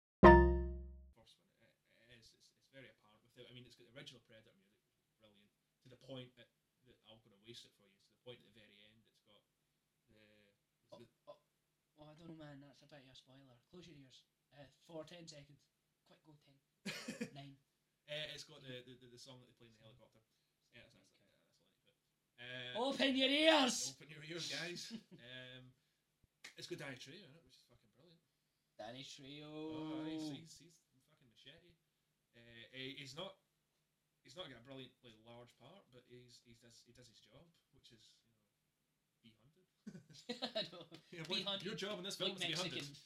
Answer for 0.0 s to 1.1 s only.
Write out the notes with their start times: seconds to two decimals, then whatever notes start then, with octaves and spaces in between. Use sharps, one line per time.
0.23 C2 F3 F4 D#5 A#5 A6